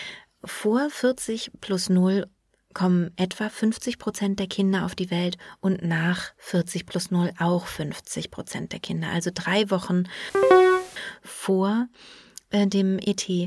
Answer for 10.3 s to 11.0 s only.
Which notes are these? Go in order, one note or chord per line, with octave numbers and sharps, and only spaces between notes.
G4
C5
F#4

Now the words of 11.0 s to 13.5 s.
vor äh, dem ET